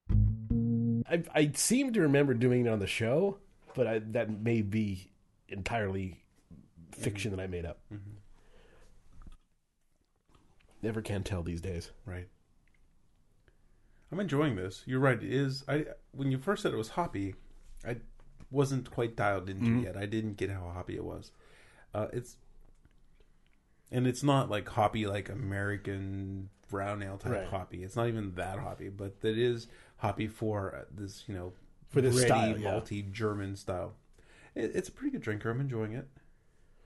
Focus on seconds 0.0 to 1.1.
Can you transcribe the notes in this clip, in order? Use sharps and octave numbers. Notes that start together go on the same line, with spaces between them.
G#1 G#2
A2
A#2 D3 A#3